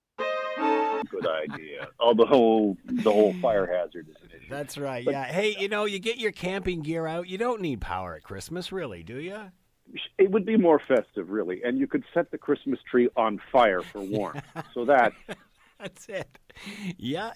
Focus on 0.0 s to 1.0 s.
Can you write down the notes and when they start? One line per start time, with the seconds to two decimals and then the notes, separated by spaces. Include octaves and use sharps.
0.20 C5 D#5
0.58 C#4 D#4 A4 A5